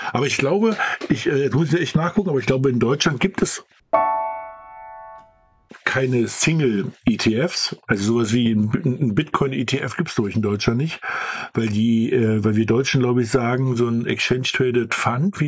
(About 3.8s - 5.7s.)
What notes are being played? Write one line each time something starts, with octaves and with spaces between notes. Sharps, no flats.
E5 F#5 A5 C#6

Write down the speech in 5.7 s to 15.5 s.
keine Single-ETFs, also sowas wie ein, ein Bitcoin-ETF gibt es durch in Deutschland nicht, weil die, äh, weil wir Deutschen, glaube ich, sagen, so ein Exchange Traded Fund, wie